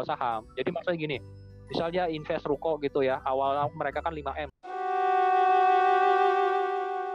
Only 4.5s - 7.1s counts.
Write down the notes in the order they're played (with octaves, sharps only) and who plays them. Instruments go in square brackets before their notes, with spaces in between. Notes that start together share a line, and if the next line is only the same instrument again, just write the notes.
[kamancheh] F#4 G4